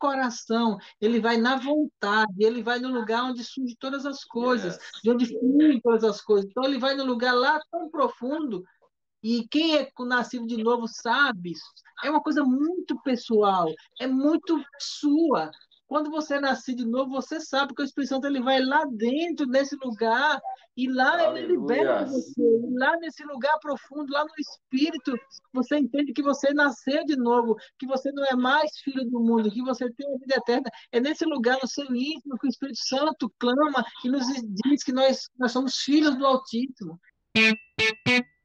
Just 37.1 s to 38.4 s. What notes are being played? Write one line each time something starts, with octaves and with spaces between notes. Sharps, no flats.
A3
A3
B3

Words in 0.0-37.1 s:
coração, ele vai na vontade, ele vai no lugar onde surgem todas as coisas, yes. de onde fluem todas as coisas. Então ele vai no lugar lá tão profundo e quem é nascido de novo sabe, é uma coisa muito pessoal, é muito sua. Quando você nasce de novo, você sabe que o Espírito Santo ele vai lá dentro desse lugar e lá Aleluia. ele libera você. E lá nesse lugar profundo, lá no Espírito, você entende que você nasceu de novo, que você não é mais filho do mundo, que você tem a vida eterna. É nesse lugar, no seu íntimo, que o Espírito Santo clama e nos diz que nós, nós somos filhos do Altíssimo.